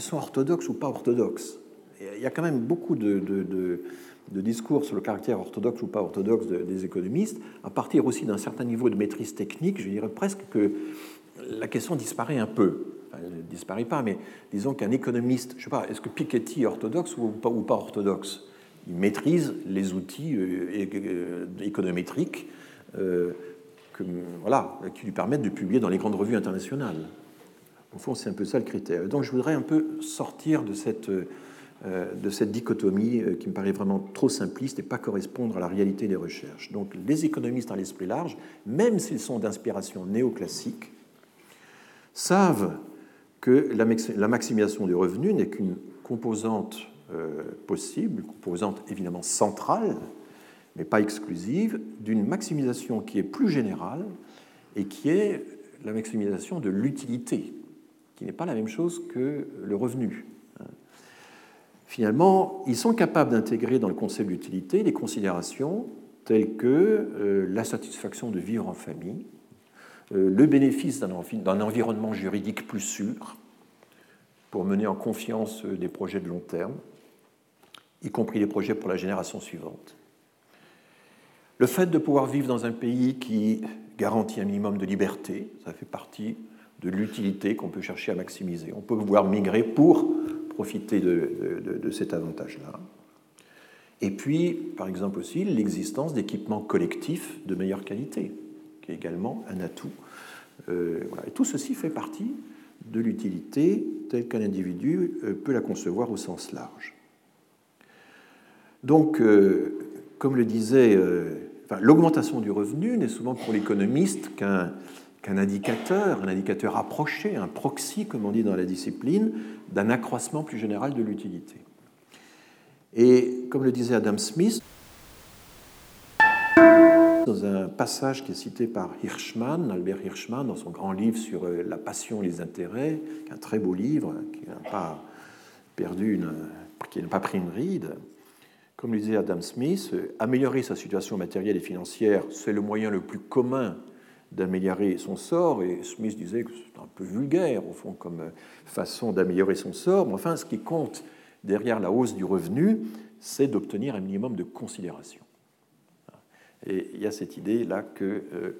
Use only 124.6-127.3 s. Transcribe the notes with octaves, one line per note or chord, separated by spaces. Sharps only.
A5
E4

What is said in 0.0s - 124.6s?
sont orthodoxes ou pas orthodoxes. Il y a quand même beaucoup de discours sur le caractère orthodoxe ou pas orthodoxe des économistes, à partir aussi d'un certain niveau de maîtrise technique, je dirais presque que la question disparaît un peu. elle ne disparaît pas, mais disons qu'un économiste, je ne sais pas, est-ce que Piketty est orthodoxe ou pas orthodoxe? Il maîtrise les outils euh, économétriques euh, qui lui permettent de publier dans les grandes revues internationales. Au fond, c'est un peu ça le critère. Donc je voudrais un peu sortir de cette euh, de cette dichotomie qui me paraît vraiment trop simpliste et pas correspondre à la réalité des recherches. Donc les économistes à l'esprit large, même s'ils sont d'inspiration néoclassique, savent que la maximisation du revenu n'est qu'une composante possible, une composante évidemment centrale, mais pas exclusive, d'une maximisation qui est plus générale et qui est la maximisation de l'utilité, qui n'est pas la même chose que le revenu. Finalement, ils sont capables d'intégrer dans le concept d'utilité des considérations telles que euh, la satisfaction de vivre en famille, euh, le bénéfice d'un environnement juridique plus sûr pour mener en confiance euh, des projets de long terme, y compris des projets pour la génération suivante. Le fait de pouvoir vivre dans un pays qui garantit un minimum de liberté, ça fait partie de l'utilité qu'on peut chercher à maximiser. On peut vouloir migrer pour profiter de, cet avantage-là. Et puis, par exemple aussi, l'existence d'équipements collectifs de meilleure qualité, qui est également un atout. Euh, Et tout ceci fait partie de l'utilité telle qu'un individu euh, peut la concevoir au sens large. Donc, euh, comme le disait, l'augmentation du revenu n'est souvent pour l'économiste qu'un indicateur, un indicateur approché, un proxy, comme on dit dans la discipline, d'un accroissement plus général de l'utilité. Et comme le disait Adam Smith